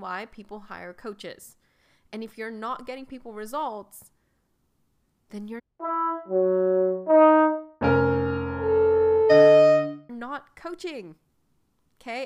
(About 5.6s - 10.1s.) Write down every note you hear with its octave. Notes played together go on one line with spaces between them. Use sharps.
E4
F#3
D#4
F1 C#4 A#4
A4
D3 D#5